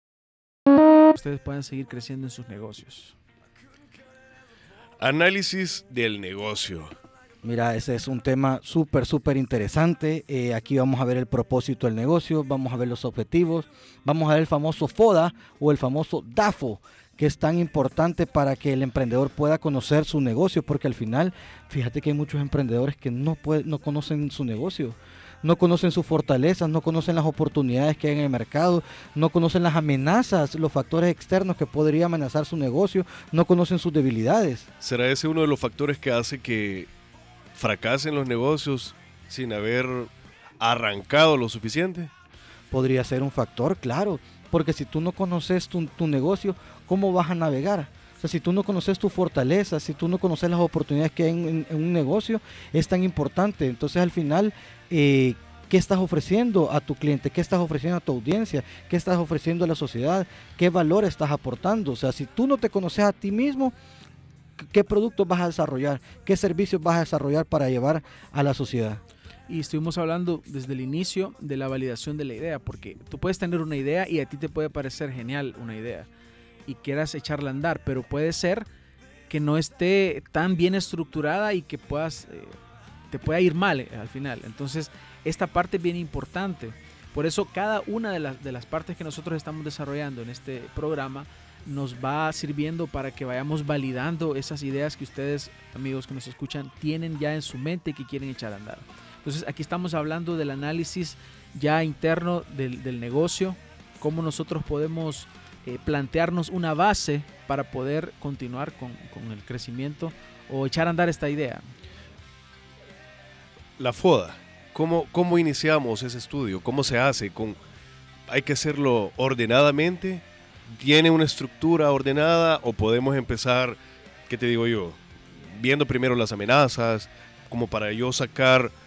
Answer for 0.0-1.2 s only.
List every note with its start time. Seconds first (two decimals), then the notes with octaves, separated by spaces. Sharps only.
0.67 C#4
0.77 D#4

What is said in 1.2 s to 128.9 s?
ustedes puedan seguir creciendo en sus negocios. Análisis del negocio. Mira, ese es un tema súper, súper interesante. Eh, aquí vamos a ver el propósito del negocio, vamos a ver los objetivos, vamos a ver el famoso FODA o el famoso DAFO, que es tan importante para que el emprendedor pueda conocer su negocio, porque al final, fíjate que hay muchos emprendedores que no, puede- no conocen su negocio. No conocen sus fortalezas, no conocen las oportunidades que hay en el mercado, no conocen las amenazas, los factores externos que podría amenazar su negocio, no conocen sus debilidades. ¿Será ese uno de los factores que hace que fracasen los negocios sin haber arrancado lo suficiente? Podría ser un factor, claro, porque si tú no conoces tu, tu negocio, ¿cómo vas a navegar? O sea, si tú no conoces tu fortaleza, si tú no conoces las oportunidades que hay en, un negocio, es tan importante. Entonces al final, eh, ¿qué estás ofreciendo a tu cliente? ¿Qué estás ofreciendo a tu audiencia? ¿Qué estás ofreciendo a la sociedad? ¿Qué valor estás aportando? O sea, si tú no te conoces a ti mismo, ¿qué productos vas a desarrollar? ¿Qué servicios vas a desarrollar para llevar a la sociedad? Y estuvimos hablando desde el inicio de la validación de la idea, porque tú puedes tener una idea y a ti te puede parecer genial una idea y quieras echarla a andar, pero puede ser que no esté tan bien estructurada y que puedas eh, te pueda ir mal eh, al final. Entonces, esta parte es bien importante. Por eso cada una de las, de las partes que nosotros estamos desarrollando en este programa nos va sirviendo para que vayamos validando esas ideas que ustedes, amigos que nos escuchan, tienen ya en su mente y que quieren echar a andar. Entonces aquí estamos hablando del análisis ya interno del, del negocio, cómo nosotros podemos eh, plantearnos una base para poder continuar con, con el crecimiento o echar a andar esta idea. La FODA, ¿cómo, cómo iniciamos ese estudio? ¿Cómo se hace? Con, ¿Hay que hacerlo ordenadamente? ¿Tiene una estructura ordenada o podemos empezar, qué te digo yo, viendo primero las amenazas, como para yo sacar